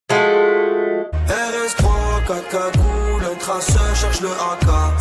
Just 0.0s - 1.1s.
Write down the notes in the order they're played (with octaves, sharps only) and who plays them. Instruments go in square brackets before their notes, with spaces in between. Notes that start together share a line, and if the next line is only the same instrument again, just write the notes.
[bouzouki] F3 G#3 A3 F#4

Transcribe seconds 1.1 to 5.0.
RS3, 4 cagoules, un traceur cherche le AK.